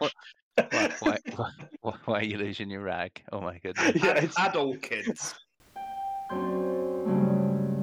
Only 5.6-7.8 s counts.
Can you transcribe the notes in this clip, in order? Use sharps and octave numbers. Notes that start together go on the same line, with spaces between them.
G5
F#2 C4 D4 C6 G6
G2 C#3 F#3 G#3 A3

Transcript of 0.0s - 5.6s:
what- why, why, why, why, why are you losing your rag? Oh my goodness! yeah, it's, adult kids.